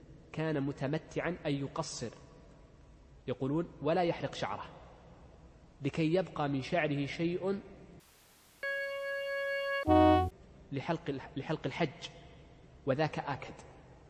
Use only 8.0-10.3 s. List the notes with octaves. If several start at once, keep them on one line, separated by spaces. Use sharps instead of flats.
C#5
F2 D#4 F#4